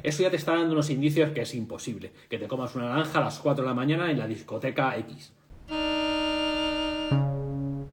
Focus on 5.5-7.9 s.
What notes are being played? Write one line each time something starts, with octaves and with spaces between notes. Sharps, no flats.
D4 D#4 F6
C#3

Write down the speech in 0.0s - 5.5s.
Eso ya te está dando unos indicios que es imposible. Que te comas una naranja a las 4 de la mañana en la discoteca X,